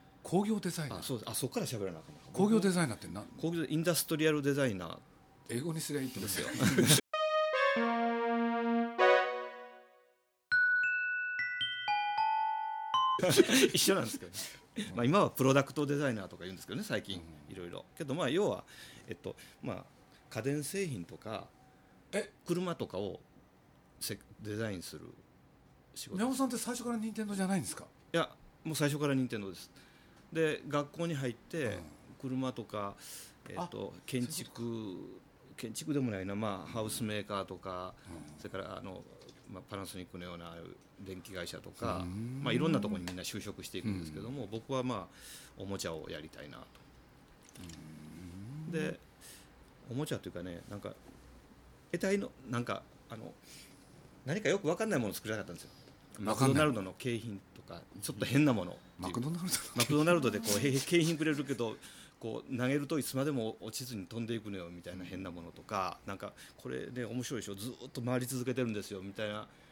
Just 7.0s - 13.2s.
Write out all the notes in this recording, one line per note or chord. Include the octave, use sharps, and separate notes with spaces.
D#5
C5 C#5 C#6 A6
A#3
F#4 B4 C#5 D#5 F#5
F#6
E7
B6
G7
G#5
A5
C6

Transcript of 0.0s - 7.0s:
工業デザイナー。あそうあそこから喋らなあかんな工業デザイナーって何工業インダストリアルデザイナー。英語にすりゃいいってですよ。